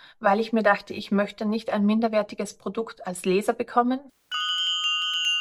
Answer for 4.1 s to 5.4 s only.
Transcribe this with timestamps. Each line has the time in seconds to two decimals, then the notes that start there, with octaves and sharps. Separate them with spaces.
4.32 D#6 F#6 F#7
4.40 G7
4.49 F#7
4.58 G7
4.67 F#7
4.84 F7
5.02 G7
5.14 F#7
5.25 F7